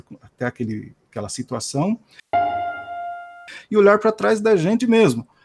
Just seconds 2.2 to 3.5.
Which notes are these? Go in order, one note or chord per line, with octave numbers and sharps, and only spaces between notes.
F5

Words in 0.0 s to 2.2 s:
até aquele, aquela situação,